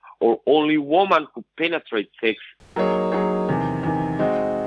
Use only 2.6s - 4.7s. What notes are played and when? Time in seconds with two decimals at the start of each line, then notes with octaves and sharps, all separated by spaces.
2.76 F#3 A#3 D#4 G#4 C#5
3.12 F#3 A#3 D#4 G#4 C#5
3.49 E2 C3 D#3
3.83 E2 C3 D#3
4.19 G#3 C4 D#4 F#4